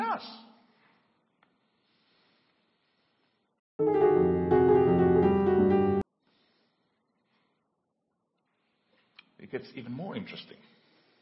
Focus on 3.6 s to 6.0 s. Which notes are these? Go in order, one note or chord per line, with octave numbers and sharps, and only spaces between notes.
D#3 A4
G#4
G4
F#4 G#4
F2
C3 F#4 G#4
G#4
G4
F2 G4
F#4
G#4
G3 G4
F#4
G2
G4